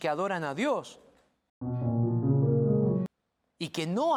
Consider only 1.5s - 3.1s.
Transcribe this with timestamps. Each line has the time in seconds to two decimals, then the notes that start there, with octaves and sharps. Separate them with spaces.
1.61 B2
1.81 A#2
2.02 F3
2.22 C#3
2.42 A#3
2.63 G#3
2.83 F#3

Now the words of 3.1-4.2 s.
y que no